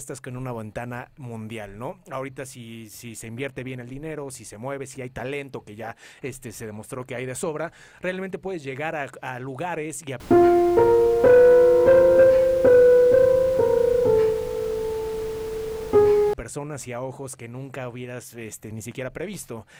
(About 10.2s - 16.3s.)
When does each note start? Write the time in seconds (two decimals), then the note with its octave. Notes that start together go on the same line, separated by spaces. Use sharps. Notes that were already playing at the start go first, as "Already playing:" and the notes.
10.31 F4
10.77 A#4
11.24 B4
11.86 C5
12.18 C5
12.64 B4
13.12 C5
13.59 A#4
14.05 A4
15.93 G#4